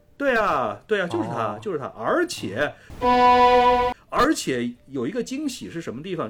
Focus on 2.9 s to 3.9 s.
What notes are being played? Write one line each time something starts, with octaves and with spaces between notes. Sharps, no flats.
B3 B4